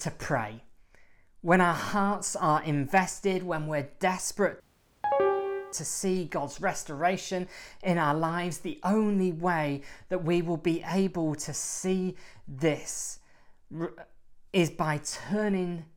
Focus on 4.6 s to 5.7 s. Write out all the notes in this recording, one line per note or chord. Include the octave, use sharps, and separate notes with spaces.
G#5
C#5
G4